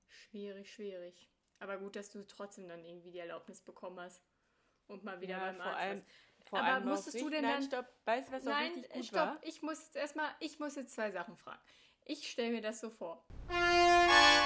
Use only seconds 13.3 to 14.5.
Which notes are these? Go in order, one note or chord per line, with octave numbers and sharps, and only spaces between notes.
F4
D4 B4 D5 G#5 A5 C#6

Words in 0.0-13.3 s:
Schwierig, schwierig. Aber gut, dass du trotzdem dann irgendwie die Erlaubnis bekommen hast. Und mal wieder Ja, beim vor Arzt allem, vor Aber allem auch musstest du denn Nein, dann- stopp. Weißt du, was auch Nein, richtig gut stopp. war? Ich muss jetzt erstmal, ich muss jetzt zwei Sachen fragen. Ich stelle mir das so vor.